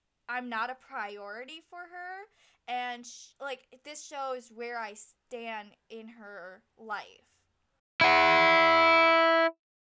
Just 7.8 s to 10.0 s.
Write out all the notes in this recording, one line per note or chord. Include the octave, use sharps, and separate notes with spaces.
E4 F#5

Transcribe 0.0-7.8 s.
I'm not a priority for her. And, sh- like, this shows where I stand in her life.